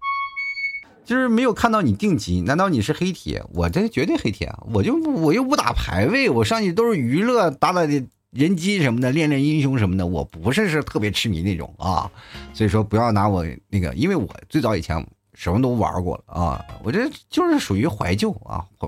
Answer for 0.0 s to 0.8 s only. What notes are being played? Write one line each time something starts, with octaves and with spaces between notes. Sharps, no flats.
C#6
C#7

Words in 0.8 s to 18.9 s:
就是没有看到你定级，难道你是黑铁？我这绝对黑铁啊！我就我又不打排位，我上去都是娱乐，打打人机什么的，练练英雄什么的。我不是是特别痴迷那种啊，所以说不要拿我那个，因为我最早以前什么都玩过了啊，我这就是属于怀旧啊，